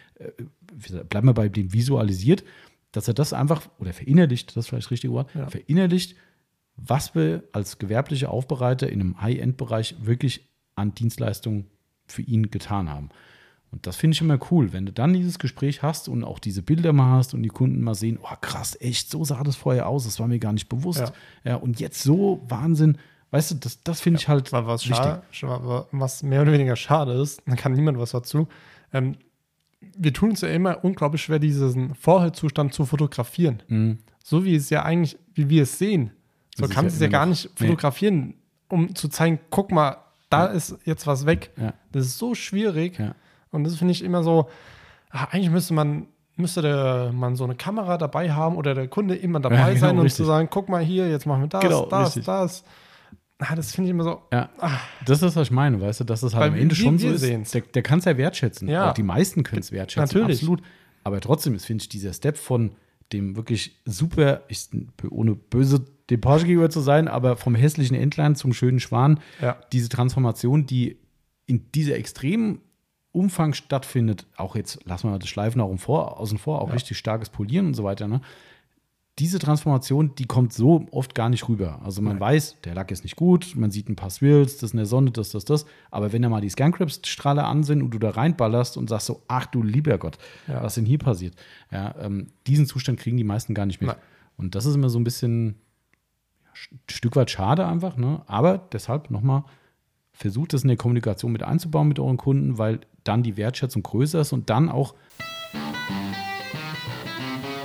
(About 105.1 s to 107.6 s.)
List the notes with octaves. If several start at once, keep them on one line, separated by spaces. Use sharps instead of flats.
E5
D2
B4
G2
G4
C5
D#3
B4
B1
E4
C3
C#3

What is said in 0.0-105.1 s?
äh, bleiben wir bei dem visualisiert, dass er das einfach, oder verinnerlicht, das ist vielleicht das richtige Wort, Ja. verinnerlicht, was wir als gewerbliche Aufbereiter in einem High-End-Bereich wirklich an Dienstleistungen für ihn getan haben. Und das finde ich immer cool, wenn du dann dieses Gespräch hast und auch diese Bilder mal hast und die Kunden mal sehen, oh krass, echt, so sah das vorher aus, das war mir gar nicht bewusst. Ja, Ja. und jetzt so Wahnsinn. Weißt du, das, das finde ich halt was, schade, scha- was mehr oder weniger schade ist, dann kann niemand was dazu. Ähm, wir tun uns ja immer unglaublich schwer, diesen Vorhaltzustand zu fotografieren. Mhm. So wie es ja eigentlich, wie wir es sehen. So Das kannst du ja es ja gar nicht fotografieren, um zu zeigen, guck mal, da ist jetzt was weg. Ja. Das ist so schwierig. Ja. Und das finde ich immer so, ah, eigentlich müsste man, müsste der, man so eine Kamera dabei haben oder der Kunde immer dabei Ja, genau, sein und richtig. zu sagen, guck mal hier, jetzt machen wir das, Genau, das, richtig. das. Ah, das finde ich immer so, Ja, das ist, was ich meine, weißt du, dass es halt Weil am Ende schon so ist. sehen's. Der, der kann es ja wertschätzen. Ja. Auch die meisten können es wertschätzen. Natürlich. Absolut. Aber trotzdem ist, finde ich, dieser Step von dem wirklich super, ich, ohne böse dem Porsche gegenüber zu sein, aber vom hässlichen Entlein zum schönen Schwan, Ja. diese Transformation, die in dieser extremen Umfang stattfindet, auch jetzt lassen wir mal das Schleifen auch vor, außen vor, auch Ja. richtig starkes Polieren und so weiter, ne? diese Transformation, die kommt so oft gar nicht rüber. Also man Nein. weiß, der Lack ist nicht gut, man sieht ein paar Swirls, das in der Sonne, das, das, das. Aber wenn da mal die Scancraps-Strahler an sind und du da reinballerst und sagst so, ach du lieber Gott, Ja. was denn hier passiert? Ja, ähm, diesen Zustand kriegen die meisten gar nicht mit. Nein. Und das ist immer so ein bisschen, ein Stück weit schade einfach, ne? aber deshalb nochmal, versucht es in der Kommunikation mit einzubauen mit euren Kunden, weil dann die Wertschätzung größer ist und dann auch